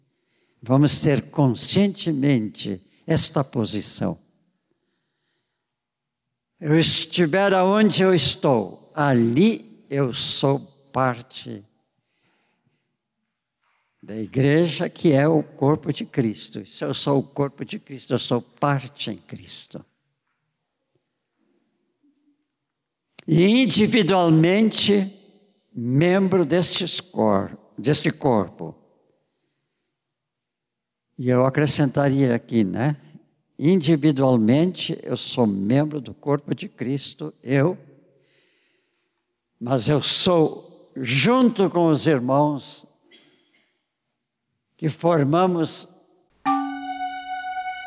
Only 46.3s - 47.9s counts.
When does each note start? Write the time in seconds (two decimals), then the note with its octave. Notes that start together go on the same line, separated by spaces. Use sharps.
46.46 C#4 F#5 G5 D6